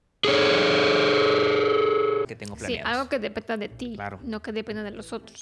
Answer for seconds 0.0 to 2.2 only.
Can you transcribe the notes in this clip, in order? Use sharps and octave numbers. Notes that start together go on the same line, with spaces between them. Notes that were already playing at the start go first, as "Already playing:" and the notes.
G#4 A4 C#5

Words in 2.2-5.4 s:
que tengo Sí, planeados. algo que dependa de ti, Claro. no que dependa de los otros.